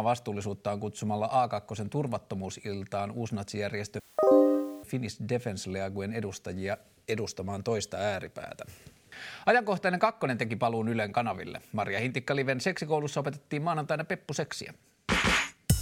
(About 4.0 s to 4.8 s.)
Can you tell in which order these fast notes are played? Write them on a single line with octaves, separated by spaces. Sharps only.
D#5 G4 C5 D4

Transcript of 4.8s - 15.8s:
Finnish Defense Leaguen edustajia edustamaan toista ääripäätä. Ajankohtainen kakkonen teki paluun Ylen kanaville. Maria Hintikka-liven seksikoulussa opetettiin maanantaina peppuseksiä.